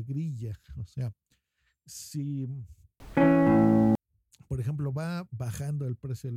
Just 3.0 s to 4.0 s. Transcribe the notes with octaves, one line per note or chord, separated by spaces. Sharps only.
E3 C#4
A2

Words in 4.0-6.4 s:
por ejemplo, va bajando el precio de